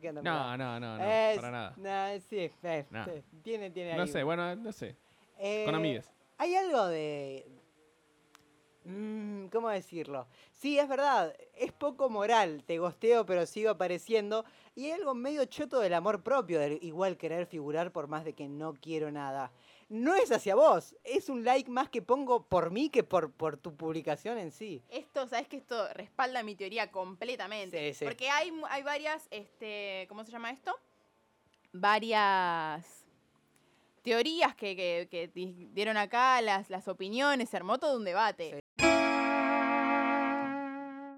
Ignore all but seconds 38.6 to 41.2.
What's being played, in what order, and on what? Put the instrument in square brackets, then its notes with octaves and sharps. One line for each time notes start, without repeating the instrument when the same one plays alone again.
[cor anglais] A#3 [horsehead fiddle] C#4 [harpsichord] E4 G#5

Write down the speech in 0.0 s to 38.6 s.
¿Qué onda por No, no, no, no, Es- para nada. no, sí, eh, No. sí, tiene, tiene No ahí- sé, bueno, no sé. Eh, Con amigues. Hay algo de... Mm, ¿Cómo decirlo? Sí, es verdad, es poco moral, te gosteo pero sigo apareciendo. Y hay algo medio choto del amor propio, de igual querer figurar por más de que no quiero nada. No es hacia vos, es un like más que pongo por mí que por, por tu publicación en sí. Esto, sabes que esto respalda mi teoría completamente. Sí, sí. Porque hay, hay varias, este, ¿cómo se llama esto? Varias teorías que, que- que di- dieron acá, las, las opiniones, se armó todo un debate.